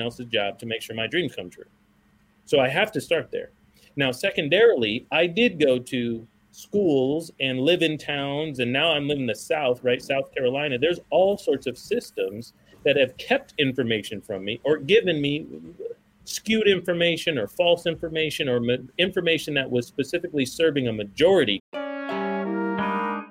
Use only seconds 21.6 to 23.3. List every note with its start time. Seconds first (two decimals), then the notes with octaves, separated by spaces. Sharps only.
21.74 C#4 D5
22.09 G3 G4 E5
22.45 A#3 E4 A#4
22.78 G#3 D4 D#4 B5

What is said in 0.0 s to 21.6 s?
else's job to make sure my dreams come true. So I have to start there. Now, secondarily, I did go to schools and live in towns, and now I'm living in the South, right? South Carolina. There's all sorts of systems that have kept information from me or given me skewed information or false information or ma- information that was specifically serving a majority